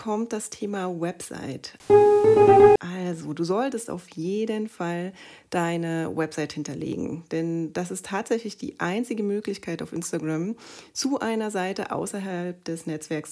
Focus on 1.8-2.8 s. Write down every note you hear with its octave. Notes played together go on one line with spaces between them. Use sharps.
G#4
A4
G#4
G4
G#4